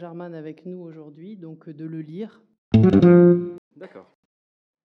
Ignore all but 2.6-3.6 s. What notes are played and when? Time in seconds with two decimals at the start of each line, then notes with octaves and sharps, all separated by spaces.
2.74 A2
2.83 F#3
2.93 G2
3.02 F3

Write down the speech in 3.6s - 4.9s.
D'accord.